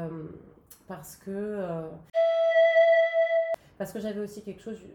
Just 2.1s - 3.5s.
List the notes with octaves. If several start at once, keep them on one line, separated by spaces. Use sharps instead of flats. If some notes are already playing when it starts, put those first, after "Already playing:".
E5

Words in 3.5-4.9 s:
parce que j'avais aussi quelque chose